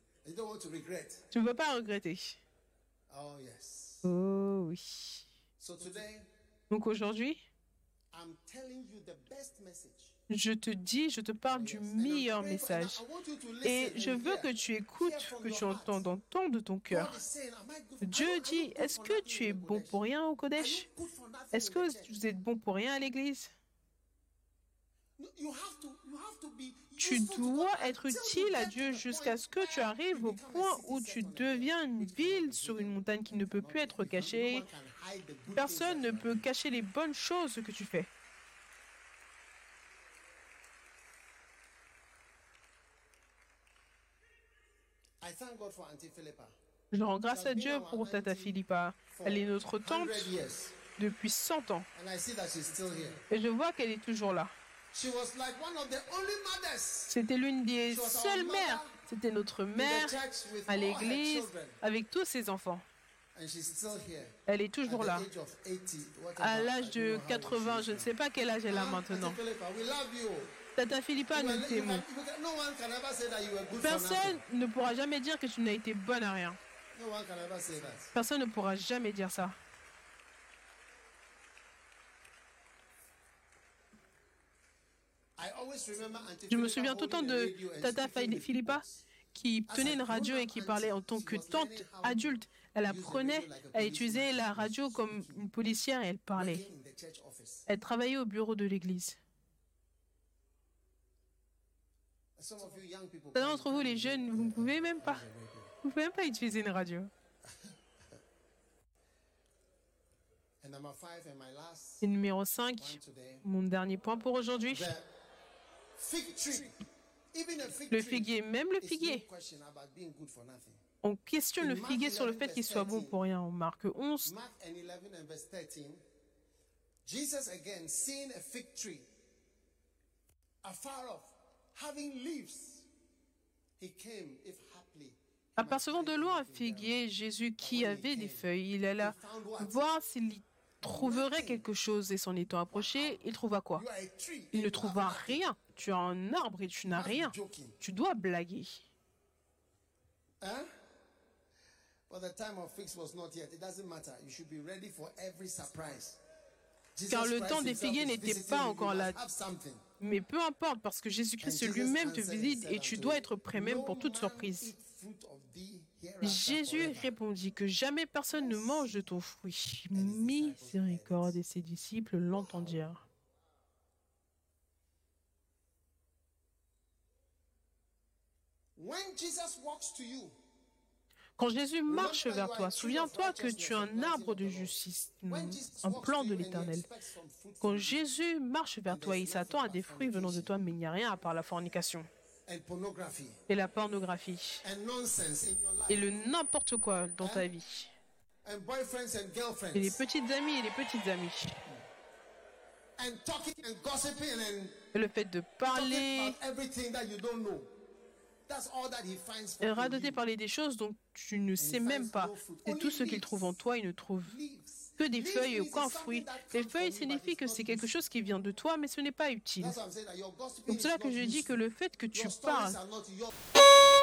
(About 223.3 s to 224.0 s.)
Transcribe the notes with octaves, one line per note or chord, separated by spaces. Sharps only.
C#5